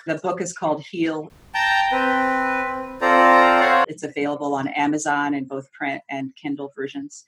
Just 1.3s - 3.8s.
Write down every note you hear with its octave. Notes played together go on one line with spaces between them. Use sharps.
G5 A5 A#5 G6
C4 B4
C4 F4 A4 C5 D5 A#5
C5 C#5 F5 F#5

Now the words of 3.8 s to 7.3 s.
It's available on Amazon in both print and Kindle versions.